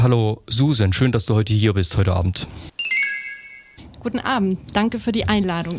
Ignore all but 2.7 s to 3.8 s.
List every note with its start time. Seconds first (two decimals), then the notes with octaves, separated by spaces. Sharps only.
2.79 F7
2.85 E7
2.91 C7
2.97 C#7
3.03 G#6